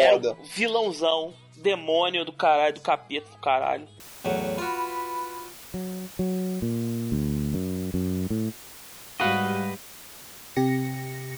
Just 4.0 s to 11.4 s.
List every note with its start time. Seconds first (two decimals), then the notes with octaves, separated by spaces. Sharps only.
4.25 E2 A2 F#3
4.58 F4 F#4 B4 B5
5.74 F#3
6.19 F#3
6.62 A#2
7.12 D2
7.54 F#2
7.94 F#2
8.30 A2
9.20 G#2 G3 F#4 G4 B4 D#5 F5 F#5
10.56 C3 G4 A#6 C#7